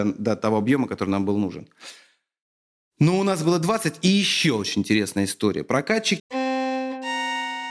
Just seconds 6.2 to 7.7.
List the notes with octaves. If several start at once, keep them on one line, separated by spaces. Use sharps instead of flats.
C4
F#5 A#5